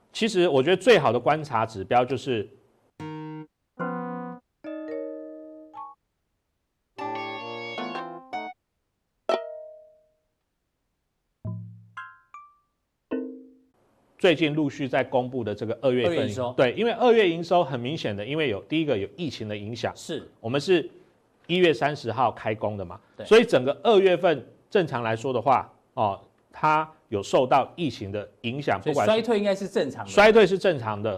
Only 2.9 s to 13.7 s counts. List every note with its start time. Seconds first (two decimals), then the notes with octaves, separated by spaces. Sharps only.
3.00 D#3
3.80 F3 B3 C#4 B4 C5 C6
4.64 D#4 D5 D#5
4.88 A#4 C#5
5.74 G#5 A5 C#6
6.98 A2 D4 G4 A5
7.16 C#5
7.40 A#2 A#3
7.78 E3 A3 B3 F4 A#4
7.95 C4
8.33 A3 D#4 F#5
9.29 A#4 D#5 E5
11.45 A2 F3
11.97 C6 E6 F6 G6 G#6
12.34 D6
13.11 C4 D#4 E4 A4 A#4 C5